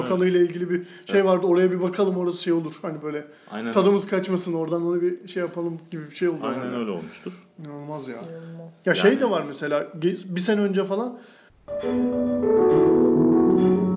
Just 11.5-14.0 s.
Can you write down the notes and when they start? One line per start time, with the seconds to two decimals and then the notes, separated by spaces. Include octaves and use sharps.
11.68 D5
11.83 B3
11.97 B3
12.12 D5
12.27 D5
12.43 A4
12.57 F#4
12.71 E3
12.86 B3
13.02 B3
13.16 E3
13.32 F#4
13.46 F#3
13.61 F#3
13.76 F#3